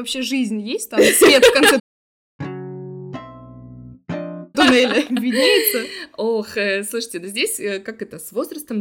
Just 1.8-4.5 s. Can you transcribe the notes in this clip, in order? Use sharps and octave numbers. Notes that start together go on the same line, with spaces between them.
C#3 E3 F#3
B1 C4 E5
F3 C4 D4 D#5